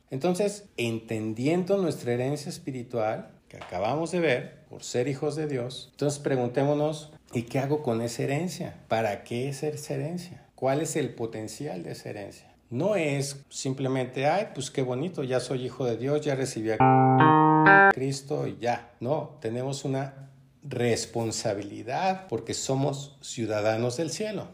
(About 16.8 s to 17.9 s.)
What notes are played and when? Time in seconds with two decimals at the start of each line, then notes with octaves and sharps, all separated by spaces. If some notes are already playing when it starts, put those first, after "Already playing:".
Already playing: C3 A4
17.20 D#3
17.66 G3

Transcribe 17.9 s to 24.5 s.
Cristo y ya. No, tenemos una responsabilidad porque somos ciudadanos del cielo.